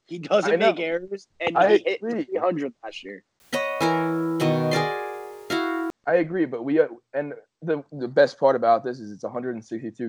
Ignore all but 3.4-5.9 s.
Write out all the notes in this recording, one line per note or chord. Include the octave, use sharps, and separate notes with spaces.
C#5 D#5 F#5 B5
E3 E4 A#4
B2 D#3 F#4 F#5
G#4 A#4 D5 C6
E4 F#4 F5